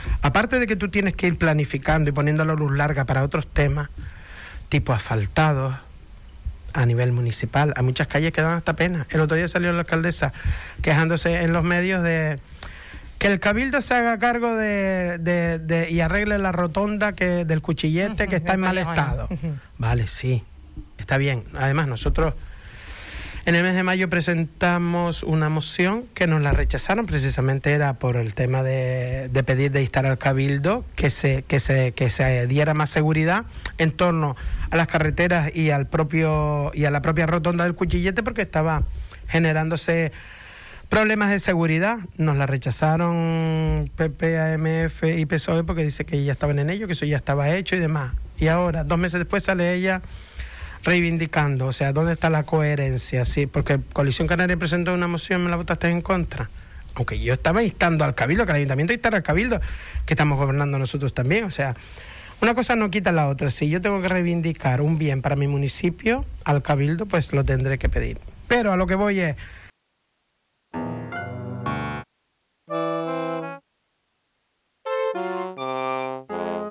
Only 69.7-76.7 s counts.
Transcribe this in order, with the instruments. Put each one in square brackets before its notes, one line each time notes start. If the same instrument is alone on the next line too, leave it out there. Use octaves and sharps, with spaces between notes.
[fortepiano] E2 [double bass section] A#2 D#3 F3
[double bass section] G2 B2 [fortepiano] F5 F#6
[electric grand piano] D2 C#6
[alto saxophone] E3 [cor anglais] D5
[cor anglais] C4
C#4
[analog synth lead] A4 [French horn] C5
[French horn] F#3 [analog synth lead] F4
[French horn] C3 [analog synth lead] D6
[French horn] F2 [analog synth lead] G#3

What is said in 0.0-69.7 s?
aparte de que tú tienes que ir planificando y poniendo la luz larga para otros temas, tipo asfaltados, a nivel municipal. Hay muchas calles que dan hasta pena. El otro día salió la alcaldesa quejándose en los medios de que el cabildo se haga cargo de, y arregle la rotonda que del cuchillete que está en mal estado. Vale, sí, está bien. Además, nosotros En el mes de mayo presentamos una moción que nos la rechazaron, precisamente era por el tema de, pedir de instar al Cabildo que se, que, se, que se diera más seguridad en torno a las carreteras y al propio y a la propia rotonda del Cuchillete porque estaba generándose problemas de seguridad. Nos la rechazaron PP, AMF y PSOE porque dice que ya estaban en ello, que eso ya estaba hecho y demás. Y ahora, dos meses después, sale ella reivindicando, o sea, ¿dónde está la coherencia? Sí, porque Coalición Canaria presentó una moción, me la votaste en contra. Aunque yo estaba instando al Cabildo, que el Ayuntamiento instara al Cabildo, que estamos gobernando nosotros también. O sea, una cosa no quita la otra. Si yo tengo que reivindicar un bien para mi municipio, al Cabildo, pues lo tendré que pedir. Pero a lo que voy es,